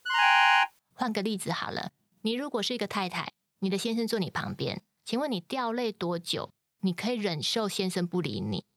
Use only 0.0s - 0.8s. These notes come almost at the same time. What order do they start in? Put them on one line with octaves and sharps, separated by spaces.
F#6 C6 A#5 G#5 G5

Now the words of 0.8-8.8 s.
换个例子好了，你如果是一个太太，你的先生坐你旁边，请问你掉泪多久？你可以忍受先生不理你？